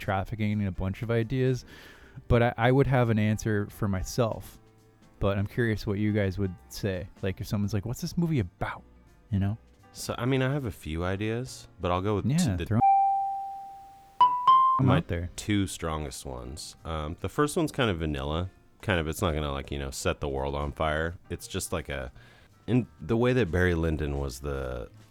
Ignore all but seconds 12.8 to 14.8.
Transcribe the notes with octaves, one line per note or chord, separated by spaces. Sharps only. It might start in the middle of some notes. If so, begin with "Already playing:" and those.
Already playing: G5
B5
C6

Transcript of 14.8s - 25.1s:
'em my out there. two strongest ones. Um, the first one's kind of vanilla. Kind of, it's not gonna like you know set the world on fire. It's just like a, in the way that Barry Lyndon was the